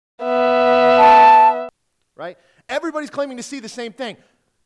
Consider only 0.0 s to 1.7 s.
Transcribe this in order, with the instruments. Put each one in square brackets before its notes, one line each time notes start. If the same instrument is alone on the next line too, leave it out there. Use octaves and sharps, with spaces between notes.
[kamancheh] B3 E5
[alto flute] A5